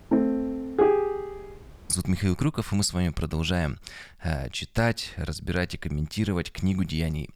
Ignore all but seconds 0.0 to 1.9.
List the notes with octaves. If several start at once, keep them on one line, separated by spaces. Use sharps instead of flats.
A3 C4
G4 G#4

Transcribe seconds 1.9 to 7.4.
зовут Михаил Крюков, и мы с вами продолжаем э, читать, разбирать и комментировать книгу Деяний